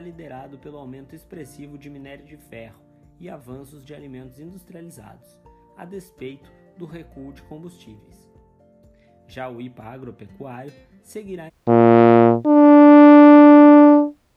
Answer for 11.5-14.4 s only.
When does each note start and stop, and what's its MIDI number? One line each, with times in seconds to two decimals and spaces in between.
11.68 12.35 46
12.46 14.05 62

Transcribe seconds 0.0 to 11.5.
liderado pelo aumento expressivo de minério de ferro e avanços de alimentos industrializados, a despeito do recuo de combustíveis. Já o IPA agropecuário seguirá